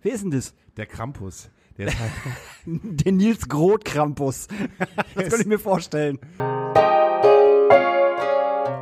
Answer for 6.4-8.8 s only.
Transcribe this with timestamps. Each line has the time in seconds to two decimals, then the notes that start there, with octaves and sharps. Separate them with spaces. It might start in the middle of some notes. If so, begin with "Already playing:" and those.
Already playing: C3 D#3 G#3
6.75 F3 G#3 D#4 G4 D#5 G5
7.23 G3 C#4 F4 G#4
7.70 G#3 C#4 F4 C#5 F5
8.17 G3 A#3 C#4 G#4
8.65 C3